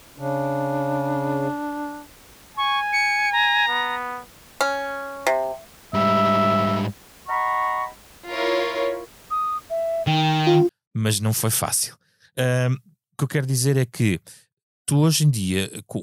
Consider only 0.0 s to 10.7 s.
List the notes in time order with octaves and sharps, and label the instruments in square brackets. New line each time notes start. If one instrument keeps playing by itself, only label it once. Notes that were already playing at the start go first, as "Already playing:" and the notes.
[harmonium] C#3 [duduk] D4
[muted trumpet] G#5 [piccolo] C#6
[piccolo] C#7
A#5
[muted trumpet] B3
[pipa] C#4
C3
[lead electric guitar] G#2 G3 [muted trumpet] E5
[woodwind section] D#5 F#5 A#5 B5 C#6
[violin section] E4 F4 A#4 C#5
[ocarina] D#6
E5
[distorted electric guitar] D#3 [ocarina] G5
[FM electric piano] F4